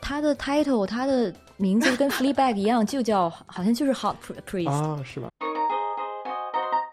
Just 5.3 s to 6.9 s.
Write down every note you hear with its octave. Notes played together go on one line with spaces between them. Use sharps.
D#4 A#4 C#5 C#6
A#5
G#4 C5 D#5
G#4 C5 D#5
F#4 C5 D#5 G#5
F#4 C5 D#5 A#5
C6
A#5